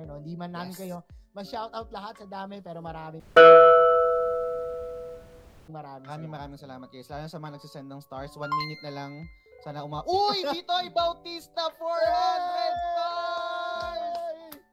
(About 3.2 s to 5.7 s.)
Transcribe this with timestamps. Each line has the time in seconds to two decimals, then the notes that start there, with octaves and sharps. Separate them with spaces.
3.36 B4 E5 E6 F#6 F#7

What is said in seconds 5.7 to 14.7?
maraming Maraming maraming salamat guys. Lalo sa mga nagsisend ng stars. One minute na lang. Sana uma... Uy! Vitoy Bautista! 400 stars!